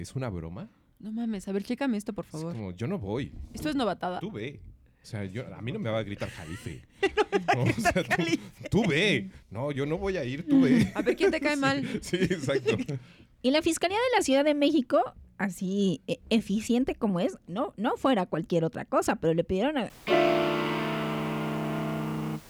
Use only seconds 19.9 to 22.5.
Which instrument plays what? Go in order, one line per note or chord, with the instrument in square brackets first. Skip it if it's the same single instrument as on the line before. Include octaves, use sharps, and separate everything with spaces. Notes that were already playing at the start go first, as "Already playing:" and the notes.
[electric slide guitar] D#3 A3 [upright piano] D4 F4 E5